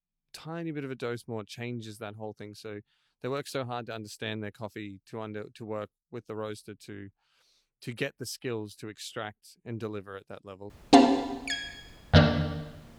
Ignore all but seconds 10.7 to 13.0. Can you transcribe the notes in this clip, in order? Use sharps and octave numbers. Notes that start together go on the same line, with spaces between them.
B3 C#4 G4 F5 A5 B5
G#6 C#7
F2 D#3 A#3 D4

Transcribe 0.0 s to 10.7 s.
tiny bit of a dose more changes that whole thing. So they work so hard to understand their coffee, to under to work with the roaster to to get the skills to extract and deliver at that level.